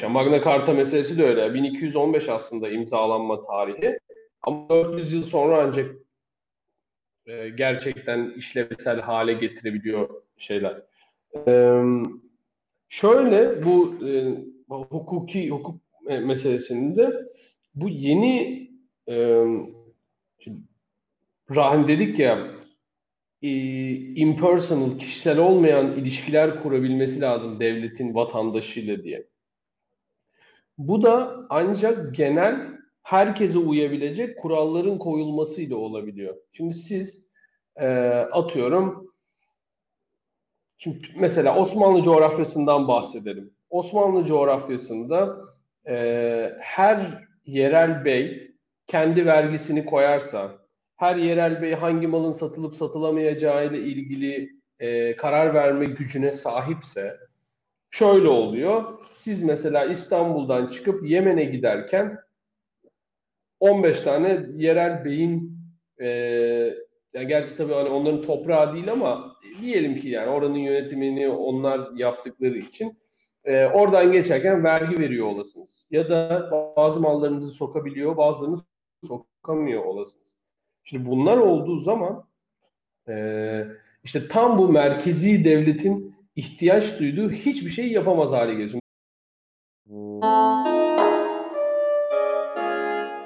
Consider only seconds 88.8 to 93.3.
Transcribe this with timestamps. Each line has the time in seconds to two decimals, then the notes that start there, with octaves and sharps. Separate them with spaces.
89.88 G#2
90.22 A3 C4
90.65 D#4 F4
90.98 E4 G#4 A#5
91.53 D5
92.11 C#4 G#4 D5 D#5
92.56 G#3 A#3 C#4 F4 G#4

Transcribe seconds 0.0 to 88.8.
Yani Magna Carta meselesi de öyle. 1215 aslında imzalanma tarihi. Ama 400 yıl sonra ancak e, gerçekten işlevsel hale getirebiliyor şeyler. E, şöyle bu e, hukuki hukuk meselesinde bu yeni e, rahim dedik ya e, impersonal, kişisel olmayan ilişkiler kurabilmesi lazım devletin vatandaşıyla diye. Bu da ancak genel herkese uyabilecek kuralların koyulmasıyla olabiliyor. Şimdi siz e, atıyorum şimdi mesela Osmanlı coğrafyasından bahsedelim. Osmanlı coğrafyasında e, her yerel bey kendi vergisini koyarsa, her yerel bey hangi malın satılıp satılamayacağı ile ilgili e, karar verme gücüne sahipse, şöyle oluyor. Siz mesela İstanbul'dan çıkıp Yemen'e giderken 15 tane yerel beyin e, yani gerçi tabii hani onların toprağı değil ama diyelim ki yani oranın yönetimini onlar yaptıkları için e, oradan geçerken vergi veriyor olasınız. Ya da bazı mallarınızı sokabiliyor, bazılarını sokamıyor olasınız. Şimdi bunlar olduğu zaman e, işte tam bu merkezi devletin ihtiyaç duyduğu hiçbir şey yapamaz hale geliyor.